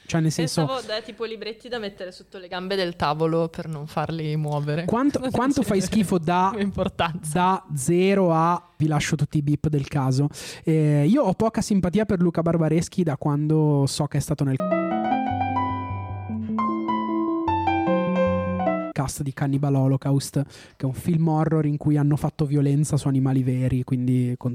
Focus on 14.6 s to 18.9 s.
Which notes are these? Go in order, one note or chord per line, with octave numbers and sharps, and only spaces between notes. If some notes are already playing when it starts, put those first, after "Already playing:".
Already playing: F#3 D#5
E4 E5
A3 F#5
F#5
C4 G5
G2 F#5
G5
C4
B5
G2
G2
G2
A3
A3
C6
E4
A3 B5
E4
E4
F#2 A5
E4 G5
F#3 C5
F#3
C5
F#2
F#3
F#5
D#4 E5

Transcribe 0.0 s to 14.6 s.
Cioè nel senso... Pensavo da tipo libretti da mettere sotto le gambe del tavolo per non farli muovere. Quanto, quanto fai schifo da, da 0 a... Vi lascio tutti i beep del caso. Eh, io ho poca simpatia per Luca Barbareschi da quando so che è stato nel